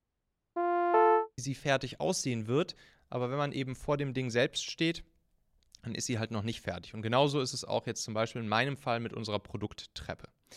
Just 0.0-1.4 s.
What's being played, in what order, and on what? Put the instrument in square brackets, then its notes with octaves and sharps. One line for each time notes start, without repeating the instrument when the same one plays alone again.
[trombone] F4
[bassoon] A4